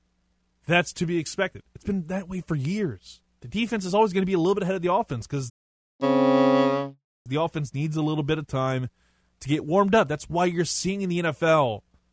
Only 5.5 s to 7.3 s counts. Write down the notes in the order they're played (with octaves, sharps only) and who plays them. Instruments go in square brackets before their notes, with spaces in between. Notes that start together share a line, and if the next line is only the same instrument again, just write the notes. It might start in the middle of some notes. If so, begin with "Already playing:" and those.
[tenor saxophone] C#3 [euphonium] C4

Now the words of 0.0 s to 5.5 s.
that's to be expected. It's been that way for years. The defense is always going to be a little bit ahead of the offense because